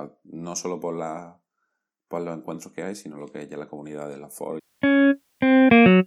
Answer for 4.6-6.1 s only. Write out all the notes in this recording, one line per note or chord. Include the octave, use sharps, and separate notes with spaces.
C#4
C4
A#3
F#3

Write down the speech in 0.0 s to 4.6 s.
no solo por la por los encuentros que hay, sino lo que es ya la comunidad de las foros